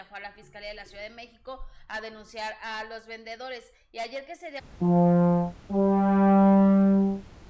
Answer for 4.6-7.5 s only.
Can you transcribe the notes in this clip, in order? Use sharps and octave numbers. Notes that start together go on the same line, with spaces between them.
F3
G3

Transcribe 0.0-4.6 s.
fue a la Fiscalía de la Ciudad de México a denunciar a los vendedores. Y ayer que se dio